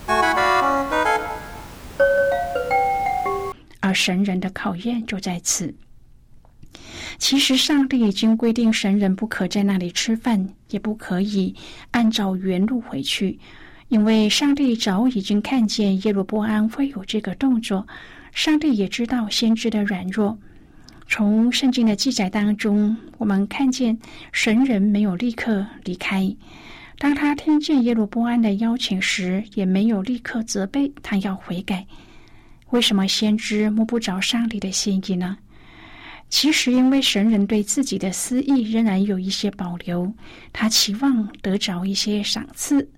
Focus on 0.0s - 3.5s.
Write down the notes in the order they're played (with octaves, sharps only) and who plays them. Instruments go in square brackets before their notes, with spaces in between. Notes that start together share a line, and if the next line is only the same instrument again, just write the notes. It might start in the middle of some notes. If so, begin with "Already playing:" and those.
[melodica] A3 F#4 G#5 C#6
E4 F#5 G#5 B5
F#4 D5 F5 B5
C#4
D#4 B4
A4 F5 G#5
[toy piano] C#5
C#5
F5
B4
G5
F#5
G4